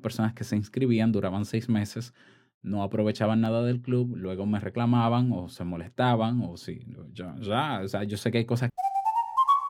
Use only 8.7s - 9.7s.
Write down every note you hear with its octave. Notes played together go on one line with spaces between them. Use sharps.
F#5
G5
G5
A5
A#5
C6
C#6